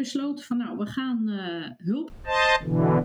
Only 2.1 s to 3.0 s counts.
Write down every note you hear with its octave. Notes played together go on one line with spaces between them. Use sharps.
C5 D#5 A5
B2 D3 E3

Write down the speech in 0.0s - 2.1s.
besloten van nou, we gaan uh, hulp